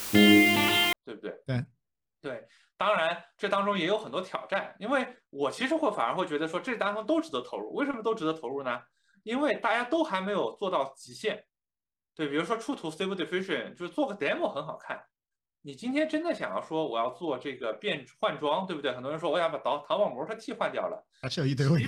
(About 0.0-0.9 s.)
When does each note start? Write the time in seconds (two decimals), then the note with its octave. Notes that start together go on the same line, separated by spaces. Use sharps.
0.14 G#2 F4
0.56 D4
0.69 F4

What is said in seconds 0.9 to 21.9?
对不对？对，对，当然这当中也有很多挑战，因为我其实会反而会觉得说，这当中都值得投入。为什么都值得投入呢？因为大家都还没有做到极限。对，比如说出图 Stable Diffusion，就是做个 demo 很好看。你今天真的想要说我要做这个变换装，对不对？很多人说我想把淘淘宝模特替换掉了，还是有一堆问题。